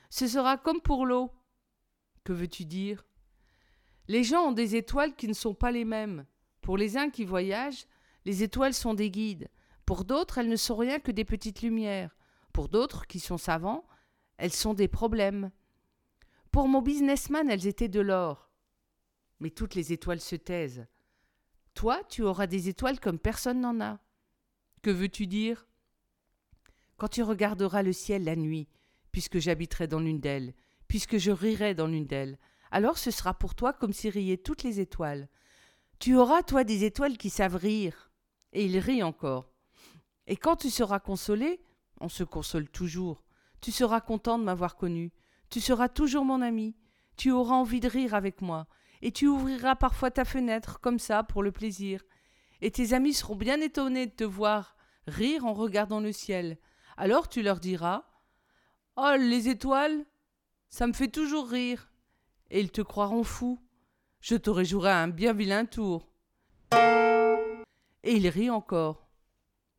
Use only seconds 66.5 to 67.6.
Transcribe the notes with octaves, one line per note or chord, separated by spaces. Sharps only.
A#3 A4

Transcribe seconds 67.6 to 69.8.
Et il rit encore.